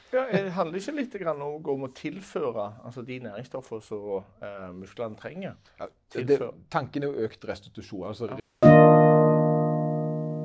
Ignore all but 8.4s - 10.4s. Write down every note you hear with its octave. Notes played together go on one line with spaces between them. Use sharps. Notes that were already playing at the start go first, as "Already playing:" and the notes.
D#3 A#3 D4 F4 D#5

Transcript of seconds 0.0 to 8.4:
Ja, det handler ikke litt om å tilføre altså de næringsstoffene som eh, musklene trenger? Ja, det, tanken er jo økt restitusjon, altså ja.